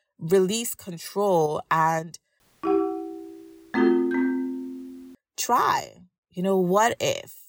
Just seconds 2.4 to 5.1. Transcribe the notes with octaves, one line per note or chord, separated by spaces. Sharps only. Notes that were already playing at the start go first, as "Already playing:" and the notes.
E4 G4 F#5
A3 C4 F4 F#4 A4
C4 G6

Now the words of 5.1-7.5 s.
try. You know, what if?